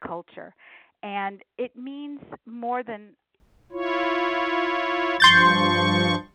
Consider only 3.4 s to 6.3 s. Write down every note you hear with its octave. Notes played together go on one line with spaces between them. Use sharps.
E4 F4 C#5
G2 F3 C6 C#6 G6 A6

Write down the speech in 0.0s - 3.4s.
culture and it means more than